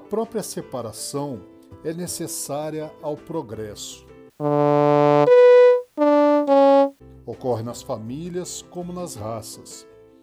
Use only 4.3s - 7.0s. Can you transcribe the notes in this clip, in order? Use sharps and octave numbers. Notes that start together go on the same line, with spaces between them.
D3
B4
D4
C#4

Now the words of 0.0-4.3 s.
própria separação é necessária ao progresso.